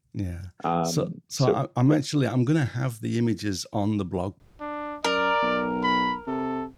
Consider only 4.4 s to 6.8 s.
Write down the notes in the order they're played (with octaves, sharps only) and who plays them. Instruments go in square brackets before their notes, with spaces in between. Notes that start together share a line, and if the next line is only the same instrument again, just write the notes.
[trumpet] D4
[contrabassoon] F#2 [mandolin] A#4 [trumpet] D5
[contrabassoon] B1
[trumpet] B5
[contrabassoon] C3 [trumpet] A4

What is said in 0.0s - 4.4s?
Yeah. Um, so, so, so, I'm actually I'm going to have the images on the blog